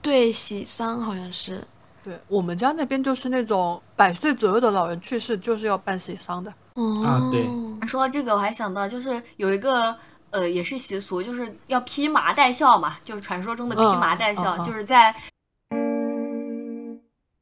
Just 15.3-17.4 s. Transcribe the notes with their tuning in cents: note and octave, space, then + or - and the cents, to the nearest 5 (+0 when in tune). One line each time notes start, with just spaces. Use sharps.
A#3 -5 D4 -45